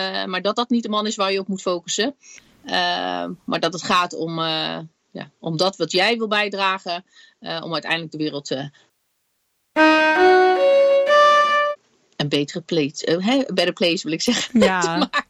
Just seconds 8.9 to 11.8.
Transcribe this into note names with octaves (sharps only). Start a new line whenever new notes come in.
D#4
F#4
C#5
D5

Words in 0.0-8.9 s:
Maar dat dat niet de man is waar je op moet focussen. Maar dat het gaat om, ja, om dat wat jij wil bijdragen. om uiteindelijk de wereld